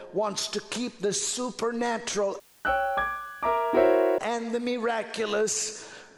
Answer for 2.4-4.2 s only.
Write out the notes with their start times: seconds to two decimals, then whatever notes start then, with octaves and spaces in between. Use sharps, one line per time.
2.65 C#5 G5 E6 F#6
2.97 D6 G#6
3.43 A#4 E5 A#5 D6
3.73 E4 F#4 A#4 C5 C#5 E5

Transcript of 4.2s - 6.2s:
and the miraculous